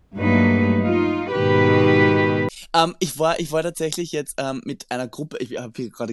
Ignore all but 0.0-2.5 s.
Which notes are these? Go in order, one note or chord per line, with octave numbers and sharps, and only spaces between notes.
G2 F#3 A3 A#3 D#4 B4
D#4 F4
G#2 B2 D#3 G4 B4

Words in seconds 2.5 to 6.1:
Ähm, ich war, ich war tatsächlich jetzt ähm, mit einer Gruppe, ich habe hier gerade